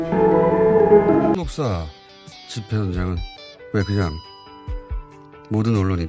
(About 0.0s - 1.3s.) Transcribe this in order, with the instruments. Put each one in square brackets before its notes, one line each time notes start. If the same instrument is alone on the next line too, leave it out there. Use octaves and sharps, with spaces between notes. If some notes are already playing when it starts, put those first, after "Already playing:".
Already playing: [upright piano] E3
[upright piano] F#2 [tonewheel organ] A4
[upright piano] E3 [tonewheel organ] B4
[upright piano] E3 [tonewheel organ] A4
[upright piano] F#2
[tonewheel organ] G#4
[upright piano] G#3
[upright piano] C#3 [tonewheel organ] E4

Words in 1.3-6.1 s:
목사 집회 현장은 왜 그냥 모든 언론이